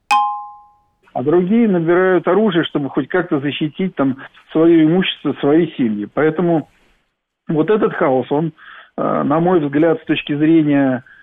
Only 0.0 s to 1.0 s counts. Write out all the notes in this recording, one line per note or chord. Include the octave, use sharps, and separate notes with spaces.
G#5 C6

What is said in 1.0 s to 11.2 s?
А другие набирают оружие, чтобы хоть как-то защитить там свое имущество, свои семьи. Поэтому вот этот хаос, он Э, на мой взгляд, с точки зрения